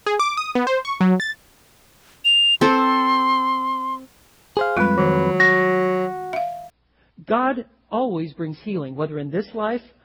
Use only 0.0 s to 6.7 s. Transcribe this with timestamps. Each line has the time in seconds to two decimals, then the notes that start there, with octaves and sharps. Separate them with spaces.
0.06 G#4
0.19 D6
0.37 D#6
0.55 B3
0.67 C5
0.85 C#6
1.01 F#3
1.20 A6
2.25 F7
2.61 C4 A4 C6
4.57 G#4 C5 F5
4.77 F2 G3 G#3 F4 G#4 B4
4.98 D#3 F#3
5.40 F#4 A#6
6.33 E5 F5